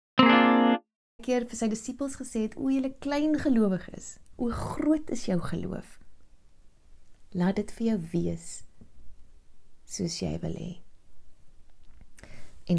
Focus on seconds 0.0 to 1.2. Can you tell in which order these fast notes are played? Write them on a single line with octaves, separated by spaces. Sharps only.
C4 A#3 G#4 D4 F4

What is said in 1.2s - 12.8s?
keer vir sy disippels gesê het o julle klein gelowiges o groot is jou geloof laat dit vir jou wees soos jy wil hê en